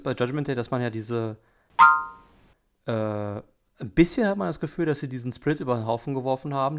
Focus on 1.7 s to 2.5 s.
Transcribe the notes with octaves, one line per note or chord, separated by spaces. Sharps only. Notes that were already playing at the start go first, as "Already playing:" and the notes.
A#5 C6 D#6 F6